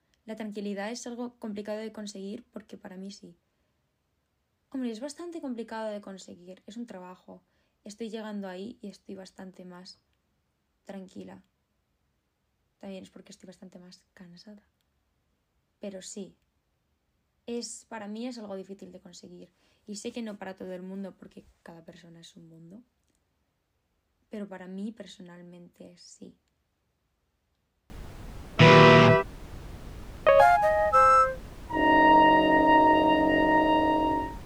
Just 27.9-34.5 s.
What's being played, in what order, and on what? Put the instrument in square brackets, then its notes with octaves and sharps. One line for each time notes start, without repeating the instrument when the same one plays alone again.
[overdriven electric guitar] A#2 F#3 [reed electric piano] D#3 [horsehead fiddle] G4 E5 [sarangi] B4
[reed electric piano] C#5 D#5
[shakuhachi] F5 [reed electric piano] G#5
[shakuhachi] D#5
[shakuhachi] C5 [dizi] E6
[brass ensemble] F#1 F#2 D#4 A#5